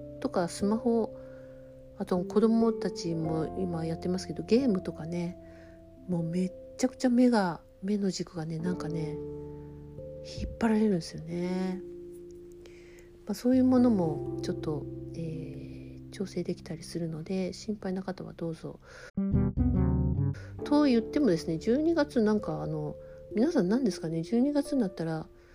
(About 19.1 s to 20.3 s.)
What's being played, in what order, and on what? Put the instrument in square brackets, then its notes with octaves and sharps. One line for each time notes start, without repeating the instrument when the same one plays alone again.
[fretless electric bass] G3
E1 D#2 B2 G3
C2 F2 B3 C4
D2 C3 F#3
G2 C#3